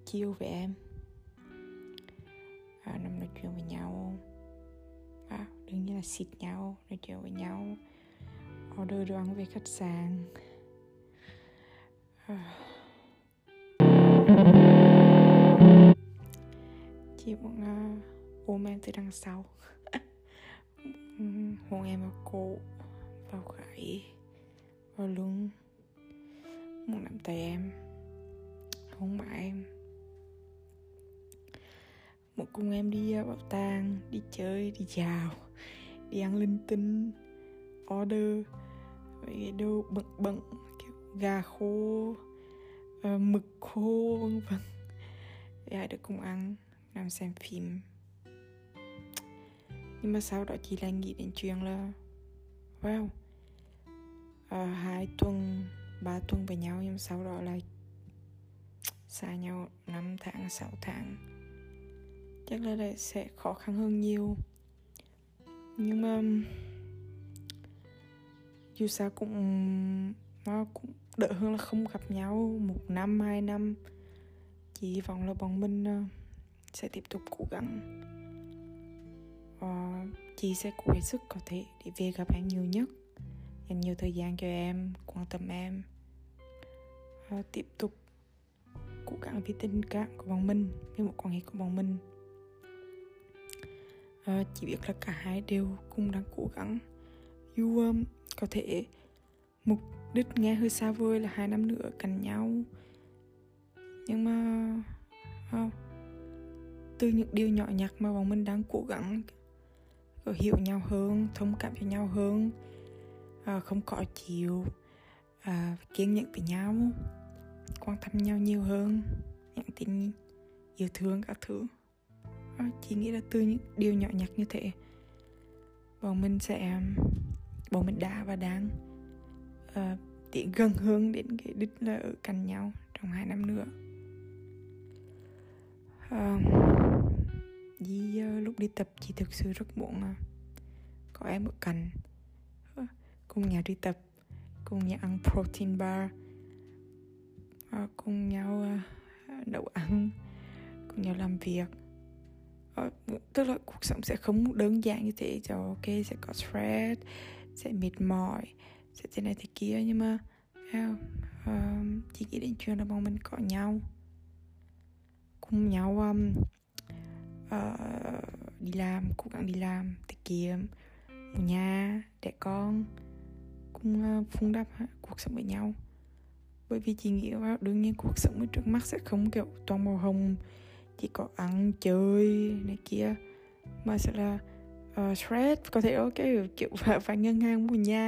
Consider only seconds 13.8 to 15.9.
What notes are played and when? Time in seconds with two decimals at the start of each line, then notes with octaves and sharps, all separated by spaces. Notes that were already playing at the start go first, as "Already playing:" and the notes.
Already playing: C#3 F3
14.29 G#3
14.37 G3
14.45 F3
14.54 D#3 G3
15.60 F3 G#3